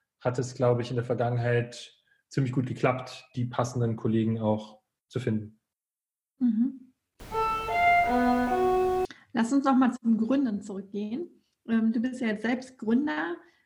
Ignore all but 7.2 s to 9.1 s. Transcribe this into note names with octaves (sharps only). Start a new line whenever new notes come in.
A4
F5
B3
F#4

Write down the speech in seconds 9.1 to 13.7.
Lass uns noch mal zum Gründen zurückgehen. Ähm, du bist ja jetzt selbst Gründer.